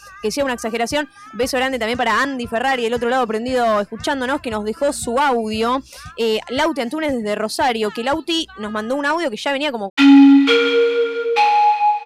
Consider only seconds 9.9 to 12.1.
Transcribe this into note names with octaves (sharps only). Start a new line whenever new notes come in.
C#4
A#4
G#5